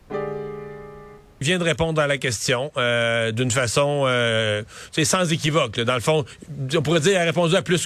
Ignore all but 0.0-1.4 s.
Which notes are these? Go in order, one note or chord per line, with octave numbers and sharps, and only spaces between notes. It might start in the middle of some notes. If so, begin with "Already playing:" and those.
D3 G#3 G4 G#4 D5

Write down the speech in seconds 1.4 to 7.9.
vient de répondre à la question euh, d'une façon euh, c'est sans équivoque. là. Dans le fond, on pourrait dire qu'il a répondu à plus